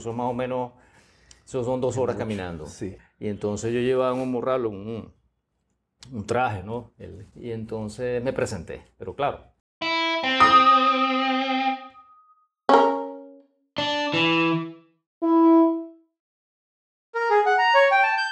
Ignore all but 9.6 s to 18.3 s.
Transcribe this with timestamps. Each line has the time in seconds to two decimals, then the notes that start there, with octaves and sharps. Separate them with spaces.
9.82 E4
10.23 C4
10.40 D#6
12.69 C#4 A#4
13.78 D4
14.14 E3
15.23 E4
17.15 A#4
17.30 G#4
17.46 F#5
17.58 A#5
17.74 C#5
17.91 G5
18.03 A5
18.18 G6